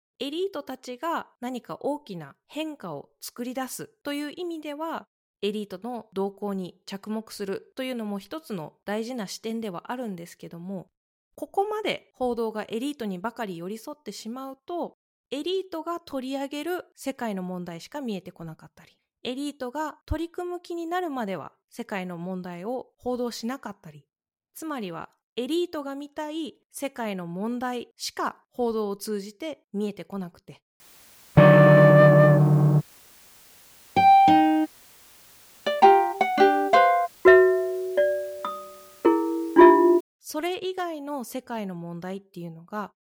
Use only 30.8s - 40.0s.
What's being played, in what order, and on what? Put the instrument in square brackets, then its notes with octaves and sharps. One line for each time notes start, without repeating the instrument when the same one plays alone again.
[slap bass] D3 D#3 F#3 [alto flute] D5
[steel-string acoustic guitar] G5
D#4
[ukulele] D5
F4 G4 G5 A#5
F#5
D4 G4
B4 C5 F5
[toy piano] F#4 B4 E5
D5
D#6
E4 G#4 A#4
D4 E4 F4 G4 E5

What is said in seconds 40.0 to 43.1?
それ以外の世界の問題っていうのが